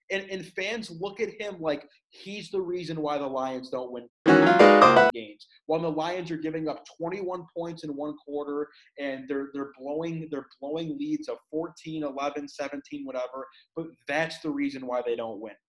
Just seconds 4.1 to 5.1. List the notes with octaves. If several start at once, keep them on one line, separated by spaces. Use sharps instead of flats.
D#3 E3 C#4 F#4
F#3 F4
G#3 D#4 F#4 B4 D5 F5
C#2 A#3 C5 D6 D#6
B4 E5 F#5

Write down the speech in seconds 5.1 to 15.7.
games. While the Lions are giving up 21 points in one quarter and they're they're blowing they're blowing leads of 14, 11, 17, whatever, but that's the reason why they don't win.